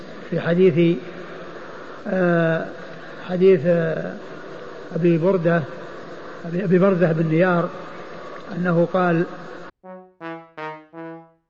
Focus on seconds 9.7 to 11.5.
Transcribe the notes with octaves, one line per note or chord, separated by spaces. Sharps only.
F#3
E3
D#3
E3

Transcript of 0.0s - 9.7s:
في حديث آه حديث آه أبي بردة أبي برزة بن نيار أنه قال